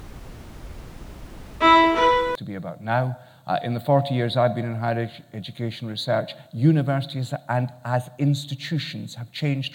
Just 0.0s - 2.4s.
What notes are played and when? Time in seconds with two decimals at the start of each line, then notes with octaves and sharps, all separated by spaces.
1.61 E4
1.96 B4